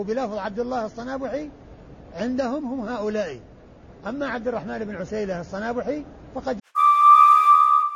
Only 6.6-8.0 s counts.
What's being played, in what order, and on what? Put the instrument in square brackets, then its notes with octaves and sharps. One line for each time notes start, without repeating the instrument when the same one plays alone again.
[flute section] D6 D#6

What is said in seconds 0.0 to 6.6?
بلفظ عبد الله الصنابحي عندهم هم هؤلاء. أما عبد الرحمن بن عسيلة الصنابحي فقد